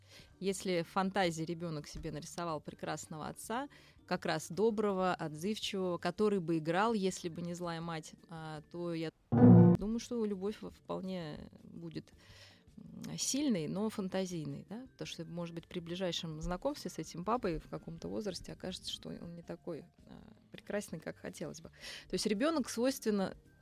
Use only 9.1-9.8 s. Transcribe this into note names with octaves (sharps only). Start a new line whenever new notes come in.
A#2
B3
F3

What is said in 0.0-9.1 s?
Если в фантазии ребенок себе нарисовал прекрасного отца, как раз доброго, отзывчивого, который бы играл, если бы не злая мать, а, то я